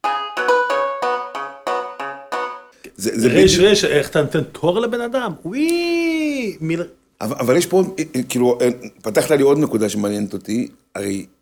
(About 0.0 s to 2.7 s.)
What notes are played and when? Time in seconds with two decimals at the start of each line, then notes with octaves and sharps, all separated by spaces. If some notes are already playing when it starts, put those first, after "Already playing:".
0.04 C#3 G#4
0.37 F#3 B3
0.48 B4
0.70 C#3 C#5
1.02 F#3 B3
1.35 C#3
1.67 F#3 B3
2.00 C#3
2.32 F#3 B3